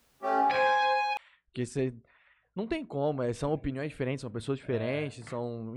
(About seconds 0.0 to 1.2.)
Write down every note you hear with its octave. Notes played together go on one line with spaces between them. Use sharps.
A3 C#4 G4
C5 G#5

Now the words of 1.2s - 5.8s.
porque você. Não tem como, é, são opiniões diferentes, são pessoas diferentes, são.